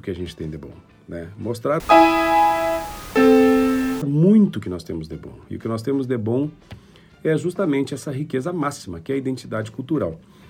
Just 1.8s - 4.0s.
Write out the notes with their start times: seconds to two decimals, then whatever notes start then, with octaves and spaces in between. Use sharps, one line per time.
1.89 E4 E5 G#5 D#6
3.16 C4 A4